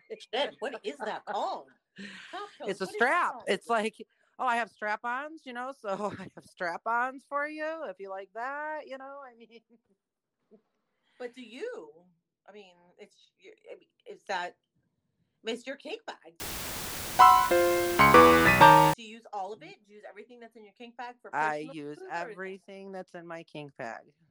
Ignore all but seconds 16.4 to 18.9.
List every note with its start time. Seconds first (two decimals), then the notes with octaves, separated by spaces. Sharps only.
17.19 F#5 B5 C6 E6
17.51 F4 C5
17.99 C#2 C6 C#7
18.14 E2 E3 B4 C#6 D6
18.45 B1 A6 B6 D#7
18.60 D#3 C#5 A5 A#5 D6 G6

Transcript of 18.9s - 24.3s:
Do you use all of it? Do you use everything that's in your kink bag for? I use use, or is it- everything that's in my kink bag.